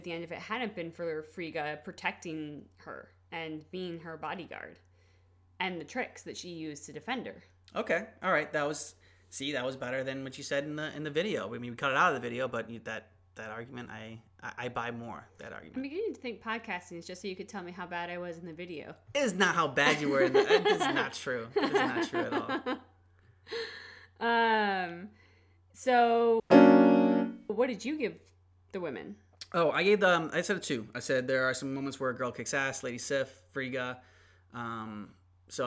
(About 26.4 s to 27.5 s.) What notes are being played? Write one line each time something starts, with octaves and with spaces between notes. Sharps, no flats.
F#3 A#3 C#4 D4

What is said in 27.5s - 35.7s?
what did you give the women? Oh, I gave them. I said a two. I said there are some moments where a girl kicks ass. Lady Sif, Frigga. Um, so